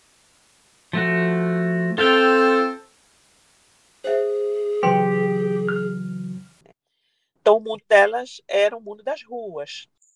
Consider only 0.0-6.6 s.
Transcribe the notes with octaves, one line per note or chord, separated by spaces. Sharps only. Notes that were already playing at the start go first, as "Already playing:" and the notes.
F3 A3 F#4
C4 F4 A4 F5 G5
G#4 C5 E5
C#3 E3 F#3 G4 B4 G5 C6
F6